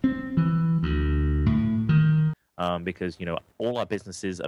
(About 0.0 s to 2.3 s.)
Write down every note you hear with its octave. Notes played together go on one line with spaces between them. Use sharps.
C4
E3
D2
A2
D#3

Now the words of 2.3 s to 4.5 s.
Um, because you know all our businesses are